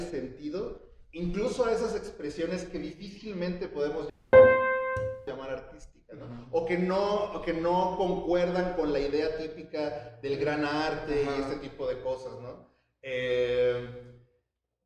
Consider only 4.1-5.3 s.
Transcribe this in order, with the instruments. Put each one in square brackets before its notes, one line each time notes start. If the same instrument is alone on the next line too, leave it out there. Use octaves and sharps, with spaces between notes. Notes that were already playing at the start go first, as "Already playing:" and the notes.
[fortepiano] C5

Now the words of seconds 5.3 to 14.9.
llamar artísticas, ¿no? o, que no, o que no concuerdan con la idea típica del gran arte y este tipo de cosas, ¿no? Eh,